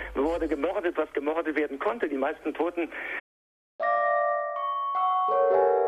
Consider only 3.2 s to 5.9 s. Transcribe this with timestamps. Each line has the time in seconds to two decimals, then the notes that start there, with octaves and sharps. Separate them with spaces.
3.80 D5 E5 F5 D6 A#6
4.56 C#6
4.95 F#5 C#6 E6
5.28 A4 A#4 C#5 F#5
5.50 G4 A#4 B4 E5 F#5 G#5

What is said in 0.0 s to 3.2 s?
wurde gemordet, was gemordet werden konnte. Die meisten Toten